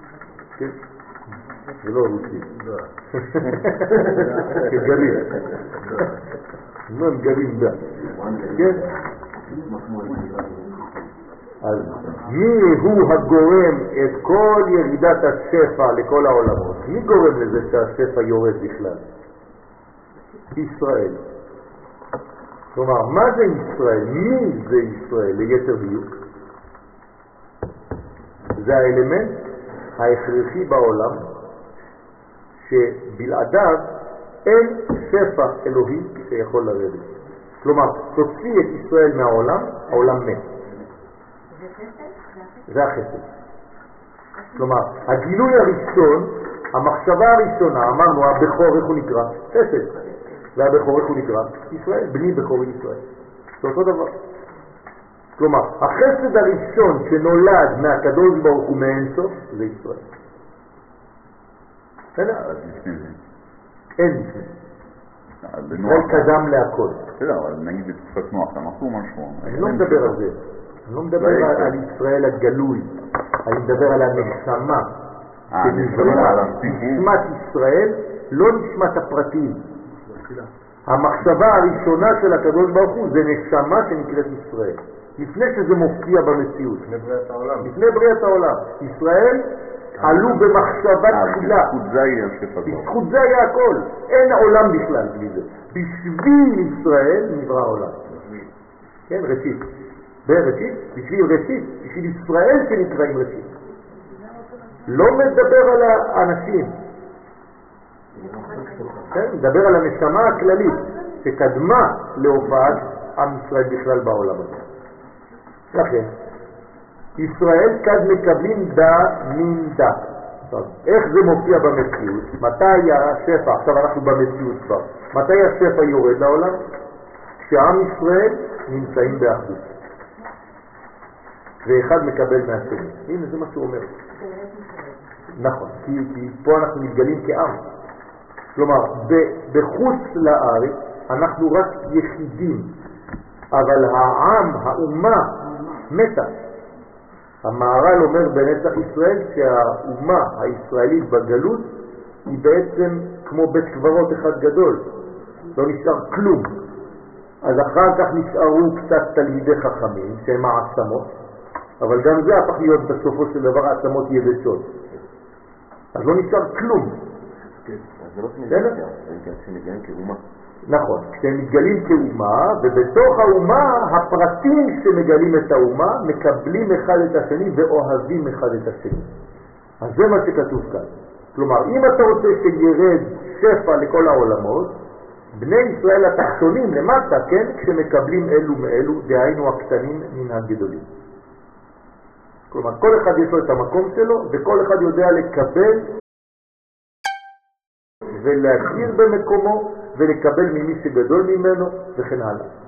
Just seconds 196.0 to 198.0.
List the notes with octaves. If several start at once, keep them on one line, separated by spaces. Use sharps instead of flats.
G5 G6 C#7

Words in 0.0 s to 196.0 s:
כן? זה לא רוסי. כגלים. אומן גרים דה. כן? אז מי הוא הגורם את כל ירידת השפע לכל העולמות? מי גורם לזה שהשפע יורד בכלל? ישראל. כלומר, מה זה ישראל? מי זה ישראל ליתר דיוק? זה האלמנט ההכרחי בעולם שבלעדיו אין שפע אלוהי שיכול לרדת. כלומר, תוציא את ישראל מהעולם, העולם מת. זה החסד. כלומר, הגילוי הראשון, המחשבה הראשונה, אמרנו, הבכור, איך הוא נקרא? חסד. והבכור, איך הוא נקרא? ישראל, בני בכור ישראל. זה אותו דבר. כלומר, החסד הראשון שנולד מהקדוש ברוך הוא מאינסוף, זה ישראל. בסדר? אז לפני זה. אין לפני. אז ישראל בנוח, קדם להכל. בסדר, אבל נגיד בתקופת נוח, הם עשו משהו. אני לא מדבר על זה. אני לא מדבר על ישראל הגלוי. אני מדבר על הנשמה. אה, על הסיפור. נשמת ישראל, לא נשמת הפרטים. המחשבה הראשונה של הקדוש ברוך הוא זה נשמה שנקראת ישראל. לפני שזה מופיע במציאות. לפני בריאת העולם. לפני בריאת העולם. ישראל עלו במחשבה אה, תחילה. בזכות זה. בזכות היה הכל. אין עולם בכלל בלי זה. בשביל ישראל נברא העולם. כן, ראשית. בראשית, בשביל ראשית, בשביל ישראל שנקראים ראשית. לא מדבר על האנשים, כן, מדבר על הנשמה הכללית שקדמה להופעת עם ישראל בכלל בעולם הזה. לכן, ישראל כד מקבלים דה מן דה. איך זה מופיע במציאות? מתי השפע, עכשיו אנחנו במציאות כבר, מתי השפע יורד לעולם? כשעם ישראל נמצאים באחדות. ואחד מקבל מהשני. הנה זה מה שהוא אומר. נכון, כי, כי פה אנחנו מתגלים כעם. כלומר, בחוץ לארץ אנחנו רק יחידים, אבל העם, האומה, מתה. המהר"ל אומר בנצח ישראל שהאומה הישראלית בגלות היא בעצם כמו בית קברות אחד גדול, לא נשאר כלום. אז אחר כך נשארו קצת תלמידי חכמים שהם העצמות, אבל גם זה הפך להיות בסופו של דבר העצמות יבשות. אז לא נשאר כלום. כן, אז זה לא? שמגיעים כאומה. נכון, כשהם מתגלים כאומה, ובתוך האומה הפרטים שמגלים את האומה מקבלים אחד את השני ואוהבים אחד את השני. אז זה מה שכתוב כאן. כלומר, אם אתה רוצה שירד שפע לכל העולמות, בני ישראל התחתונים למטה, כן, כשמקבלים אלו מאלו, דהיינו הקטנים מן הגדולים. כלומר, כל אחד יש לו את המקום שלו, וכל אחד יודע לקבל